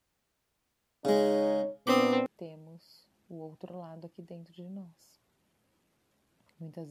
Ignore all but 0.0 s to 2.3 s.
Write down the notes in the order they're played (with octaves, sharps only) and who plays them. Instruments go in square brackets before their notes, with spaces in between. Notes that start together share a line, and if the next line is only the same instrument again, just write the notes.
[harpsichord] C#3 G#3 [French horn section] D#4 C#5
[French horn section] A#2 D4 [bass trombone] B3 [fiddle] C4 [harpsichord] D6 D#6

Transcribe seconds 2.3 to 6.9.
temos o outro lado aqui dentro de nós. Muitas